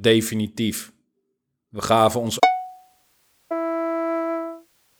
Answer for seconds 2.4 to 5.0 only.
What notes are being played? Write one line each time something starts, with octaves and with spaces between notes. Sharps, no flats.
F#5
E4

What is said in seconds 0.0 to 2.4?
definitief. We gaven ons